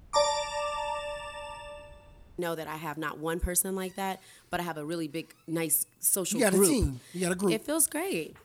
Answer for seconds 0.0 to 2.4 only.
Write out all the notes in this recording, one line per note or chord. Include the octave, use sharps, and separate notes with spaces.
D5 A5 A#5 D6